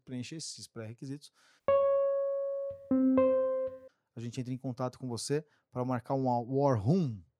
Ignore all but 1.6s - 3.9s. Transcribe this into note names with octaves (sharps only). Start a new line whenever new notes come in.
C#5
C4
C5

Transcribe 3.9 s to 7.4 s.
a gente entra em contato com você para marcar uma war room,